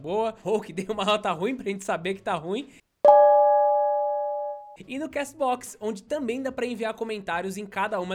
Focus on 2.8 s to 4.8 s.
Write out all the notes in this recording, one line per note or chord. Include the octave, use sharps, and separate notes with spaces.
D5 G#5